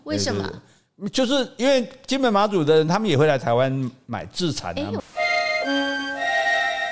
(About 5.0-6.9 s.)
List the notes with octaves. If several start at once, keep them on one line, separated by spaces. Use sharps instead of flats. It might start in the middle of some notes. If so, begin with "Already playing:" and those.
D#5 F5 C7
C#4 G6
E5 F5 G5 A#6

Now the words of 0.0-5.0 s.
为什么？就是因为金门马祖的人，他们也会来台湾买自产啊，欸、买地啊。